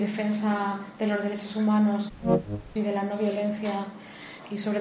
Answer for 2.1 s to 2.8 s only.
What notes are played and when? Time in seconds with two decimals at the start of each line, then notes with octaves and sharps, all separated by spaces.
2.23 D#3 F#3 A#3
2.44 G#2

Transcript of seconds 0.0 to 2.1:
defensa de los derechos humanos